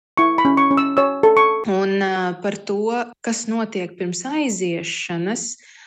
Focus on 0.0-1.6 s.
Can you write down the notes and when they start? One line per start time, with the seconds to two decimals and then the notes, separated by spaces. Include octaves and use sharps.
0.17 E4 C#6
0.38 B5
0.45 C#4
0.57 C#6
0.71 C#4
0.77 E6
0.97 C#5 E6
1.23 A4
1.37 C#6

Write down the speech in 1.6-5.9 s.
Un par to, kas notiek pirms aiziešanas,